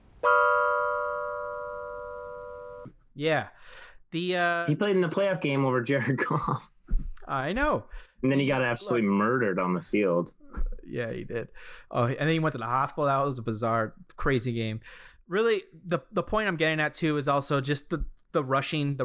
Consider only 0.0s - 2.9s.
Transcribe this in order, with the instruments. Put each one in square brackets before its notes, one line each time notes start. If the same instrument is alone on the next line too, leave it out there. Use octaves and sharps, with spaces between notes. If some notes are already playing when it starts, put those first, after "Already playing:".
[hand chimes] B4 D5 B5 C#6 D#6 F6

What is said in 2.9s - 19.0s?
Yeah, the uh, he played in the playoff game over Jared Goff. I know. And then he got absolutely Look, murdered on the field. Yeah, he did. Oh, and then he went to the hospital. That was a bizarre, crazy game. Really, the the point I'm getting at too is also just the the rushing the